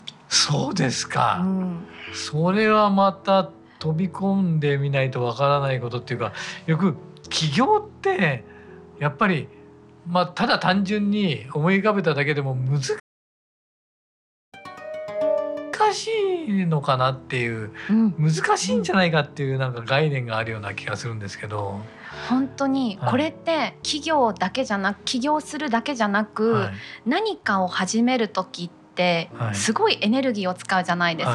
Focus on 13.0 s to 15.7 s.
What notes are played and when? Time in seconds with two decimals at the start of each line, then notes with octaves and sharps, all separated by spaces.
14.54 G5
14.65 F#4
14.77 D#5
14.94 F#5
15.08 G#3
15.21 D4
15.38 D5
15.57 D5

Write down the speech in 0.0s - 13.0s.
そうですか、うん、それはまた飛び込んでみないとわからないことっていうかよく起業ってやっぱりまあ、ただ単純に思い浮かべただけでも難